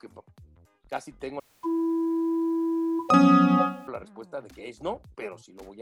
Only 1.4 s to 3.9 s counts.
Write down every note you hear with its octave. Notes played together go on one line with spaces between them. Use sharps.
E4
F3 F#3 B3 C#4 D#6